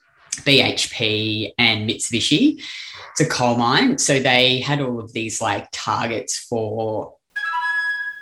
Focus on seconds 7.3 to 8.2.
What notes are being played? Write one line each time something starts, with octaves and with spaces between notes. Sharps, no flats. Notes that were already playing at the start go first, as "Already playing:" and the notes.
G#6
E6
B5
G#6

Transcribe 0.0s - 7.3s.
BHP and Mitsubishi. It's a coal mine, so they had all of these like targets for